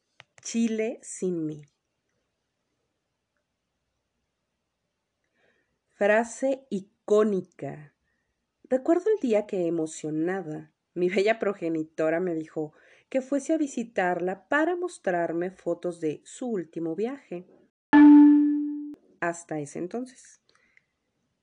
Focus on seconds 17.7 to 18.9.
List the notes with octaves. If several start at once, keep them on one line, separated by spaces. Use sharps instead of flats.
D4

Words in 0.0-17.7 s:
Chile sin mí. Frase icónica. Recuerdo el día que emocionada mi bella progenitora me dijo que fuese a visitarla para mostrarme fotos de su último viaje